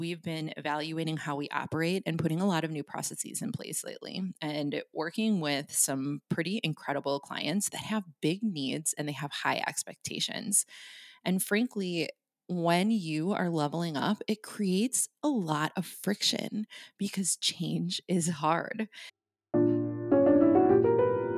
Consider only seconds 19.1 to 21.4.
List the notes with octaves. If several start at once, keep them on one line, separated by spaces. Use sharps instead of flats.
A#2 D4
C#4
D4
E4
F#4
A#2 G4
A#4
B4